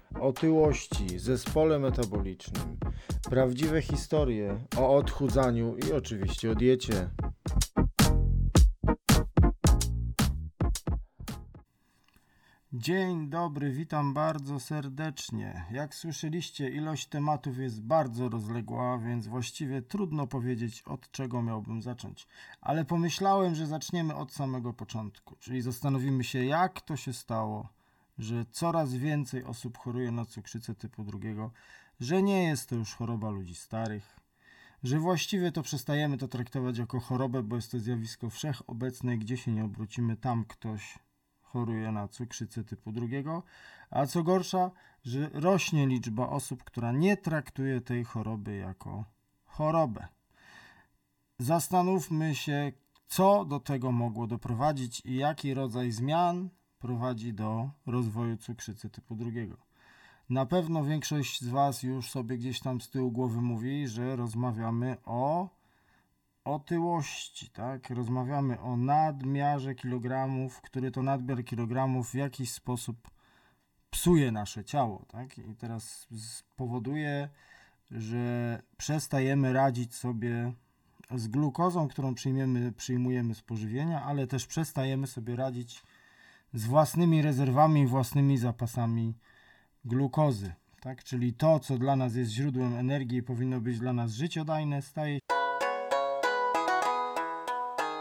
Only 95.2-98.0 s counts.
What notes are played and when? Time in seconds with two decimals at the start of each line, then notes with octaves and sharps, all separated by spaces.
95.30 C#3 B4
95.61 G#3 B3 C#5
95.91 C#3 C#5
96.23 G#3 B3 B4
96.54 E3 G#4
96.68 F#4
96.82 B3 G#4
97.16 E3
97.48 B3
97.78 D#3 G#4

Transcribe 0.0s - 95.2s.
otyłości, zespole metabolicznym, prawdziwe historie o odchudzaniu i oczywiście o diecie. Dzień dobry, witam bardzo serdecznie. Jak słyszeliście, ilość tematów jest bardzo rozległa, więc właściwie trudno powiedzieć, od czego miałbym zacząć. Ale pomyślałem, że zaczniemy od samego początku, czyli zastanowimy się, jak to się stało, że coraz więcej osób choruje na cukrzycę typu drugiego, że nie jest to już choroba ludzi starych, że właściwie to przestajemy to traktować jako chorobę, bo jest to zjawisko wszechobecne, gdzie się nie obrócimy, tam ktoś choruje na cukrzycę typu drugiego, a co gorsza, że rośnie liczba osób, która nie traktuje tej choroby jako chorobę. Zastanówmy się, co do tego mogło doprowadzić i jaki rodzaj zmian prowadzi do rozwoju cukrzycy typu drugiego. Na pewno większość z Was już sobie gdzieś tam z tyłu głowy mówi, że rozmawiamy o otyłości, tak? Rozmawiamy o nadmiarze kilogramów, który to nadmiar kilogramów w jakiś sposób psuje nasze ciało, tak? I teraz spowoduje, że przestajemy radzić sobie z glukozą, którą przyjmiemy, przyjmujemy z pożywienia, ale też przestajemy sobie radzić z własnymi rezerwami, własnymi zapasami glukozy. Tak? Czyli to, co dla nas jest źródłem energii i powinno być dla nas życiodajne, staje